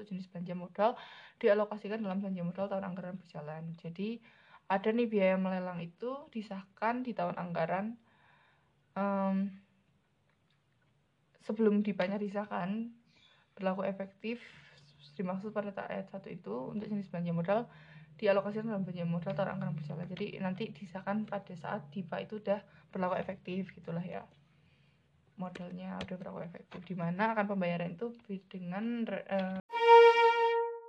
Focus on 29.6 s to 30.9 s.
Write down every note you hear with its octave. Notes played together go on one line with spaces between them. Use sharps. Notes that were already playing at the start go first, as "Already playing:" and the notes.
A#4